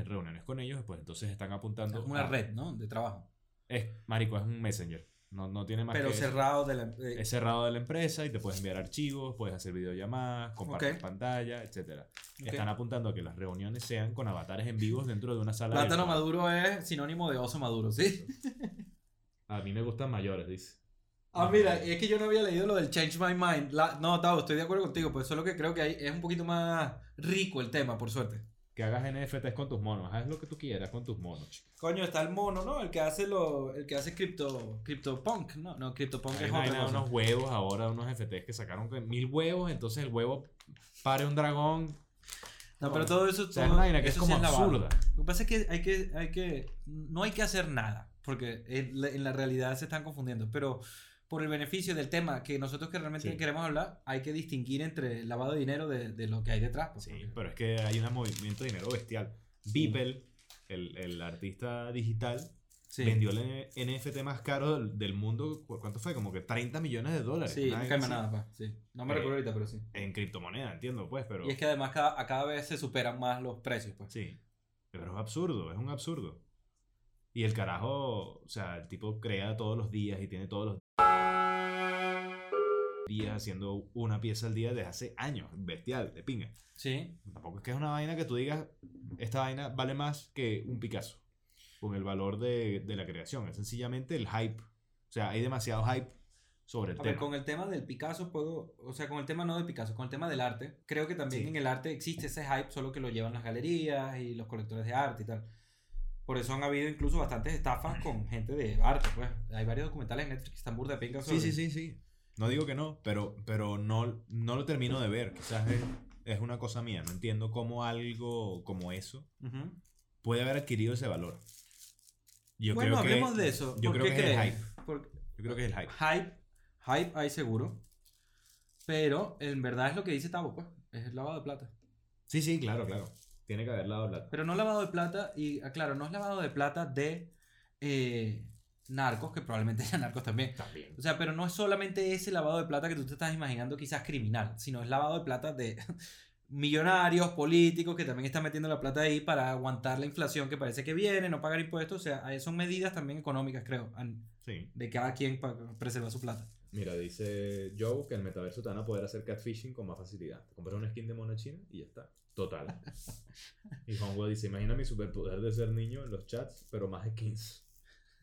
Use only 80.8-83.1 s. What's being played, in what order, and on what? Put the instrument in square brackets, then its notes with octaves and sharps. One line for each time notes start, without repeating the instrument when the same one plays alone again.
[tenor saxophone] F#3 [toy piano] G#5 [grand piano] E6
[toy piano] G#4 B4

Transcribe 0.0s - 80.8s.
reuniones con ellos, pues entonces están apuntando. Es como una a- red, ¿no? De trabajo. Es, marico, es un messenger. No, no tiene más Pero que eso. cerrado de la... eh, Es cerrado de la empresa y te puedes enviar archivos, puedes hacer videollamadas, compartir pantalla, etc. Están apuntando a que las reuniones sean con avatares en vivos dentro de una sala. Plátano maduro es sinónimo de oso maduro, ¿sí? A mí me gustan mayores, dice. Ah, mira, es que yo no había leído lo del Change My Mind. La- no, Tavo, estoy de acuerdo contigo, pues solo que creo que ahí es un poquito más rico el tema, por suerte. Que hagas NFTs con tus monos. Haz lo que tú quieras con tus monos. Coño, está el mono, ¿no? El que hace lo, el que hace cripto, CryptoPunk, ¿no? No, CryptoPunk es otra cosa. unos huevos ahora, unos FTs que sacaron mil huevos, entonces el huevo pare un dragón. No, pero todo eso, O sea, es todo- una vaina que es eso como sí absurda. Lo que pasa es que hay que, hay que, no hay que hacer nada, porque en la, en la realidad se están confundiendo, pero por el beneficio del tema que nosotros que realmente Sí. queremos hablar, hay que distinguir entre el lavado de dinero de, de lo que hay detrás. pues, Sí, porque- pero es que hay un movimiento de dinero bestial. Beeple, el, el artista digital, sí. vendió el NFT más caro del, mundo. ¿cu- ¿Cuánto fue? Como que 30 millones de dólares. Sí, nada, pa, sí. No me Eh, recuerdo ahorita, pero sí. En criptomoneda, entiendo, pues, pero. Y es que además cada, a cada vez se superan más los precios, pues. Sí. Pero es absurdo, es un absurdo. Y el carajo, o sea, el tipo crea todos los días y tiene todos los